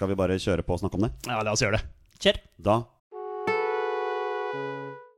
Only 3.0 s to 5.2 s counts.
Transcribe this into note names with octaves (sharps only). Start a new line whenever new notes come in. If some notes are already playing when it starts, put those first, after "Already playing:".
F#4 G#4
A4 B4
C#3